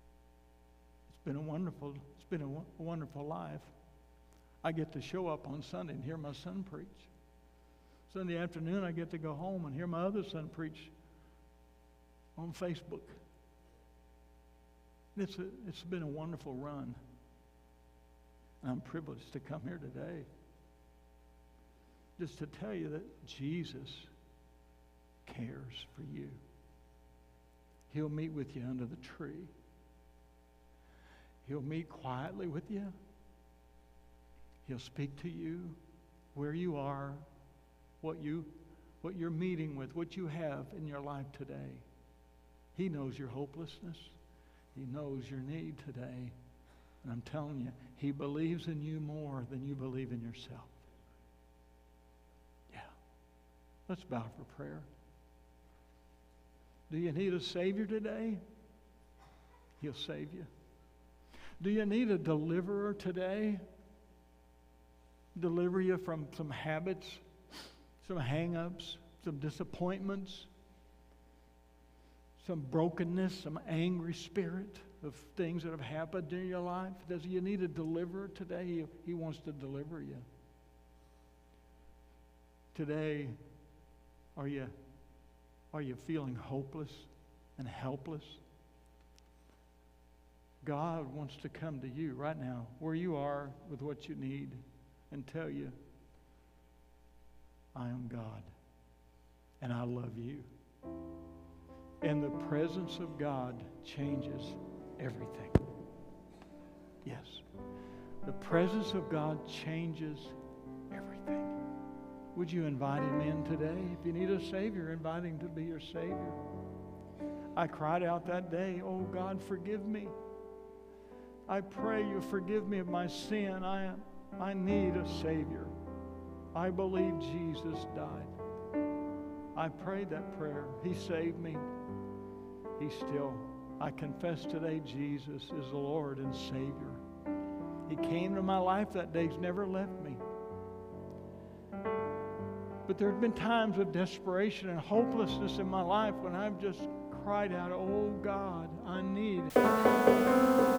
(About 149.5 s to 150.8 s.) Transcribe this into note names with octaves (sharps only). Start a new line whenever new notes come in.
B3
A3
B3
B3
C4
B3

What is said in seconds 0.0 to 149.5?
It's been a wonderful, it's been a wonderful life. I get to show up on Sunday and hear my son preach. Sunday afternoon, I get to go home and hear my other son preach on Facebook. It's, a, it's been a wonderful run. I'm privileged to come here today just to tell you that Jesus cares for you. He'll meet with you under the tree. He'll meet quietly with you. He'll speak to you where you are, what you what you're meeting with, what you have in your life today. He knows your hopelessness. He knows your need today. And I'm telling you, he believes in you more than you believe in yourself. Yeah. Let's bow for prayer. Do you need a Savior today? He'll save you. Do you need a deliverer today? Deliver you from some habits, some hang ups, some disappointments, some brokenness, some angry spirit of things that have happened in your life? Does you need a deliverer today? He, he wants to deliver you. Today, are you, are you feeling hopeless and helpless? God wants to come to you right now, where you are with what you need, and tell you, I am God, and I love you. And the presence of God changes everything. Yes. The presence of God changes everything. Would you invite him in today? If you need a Savior, invite him to be your Savior. I cried out that day, Oh God, forgive me. I pray you forgive me of my sin. I, I need a Savior. I believe Jesus died. I prayed that prayer. He saved me. He still I confess today Jesus is the Lord and Savior. He came to my life that day. He's never left me. But there have been times of desperation and hopelessness in my life when I've just cried out, Oh God, I need